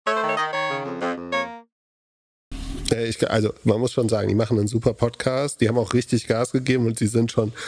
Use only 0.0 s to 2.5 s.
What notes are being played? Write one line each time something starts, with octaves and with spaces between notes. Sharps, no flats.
A3 C#5
C5
D#3
C#5
D#3 D#5
D#3 C#5
C#3
F2
F2
F2
A#3 C#5